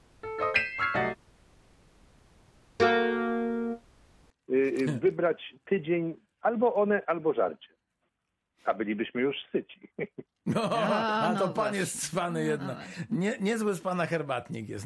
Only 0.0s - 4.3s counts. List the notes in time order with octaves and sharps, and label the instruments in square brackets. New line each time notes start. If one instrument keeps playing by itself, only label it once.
[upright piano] A4
A4 C5 D#5 D#6
G6 B6 C7 D#7 E7
C#6 E6 F6 G#6 C7
C2 F#3 A3 D#5 F#5 A6
[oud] A#3 F#4 A4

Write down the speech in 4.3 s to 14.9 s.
y, y, wybrać tydzień albo one, albo żarcie. A bylibyśmy już syci. No, A, a no to pan właśnie. jest cwany jednak. Nie, niezły z pana herbatnik jest.